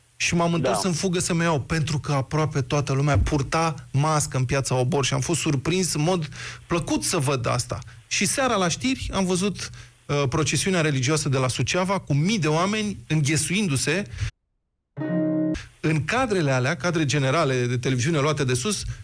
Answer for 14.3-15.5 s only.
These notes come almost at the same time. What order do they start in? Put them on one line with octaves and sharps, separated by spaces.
C#3 D#4 F#4 F3 C4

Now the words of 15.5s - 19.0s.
în cadrele alea, cadre generale de televiziune luate de sus,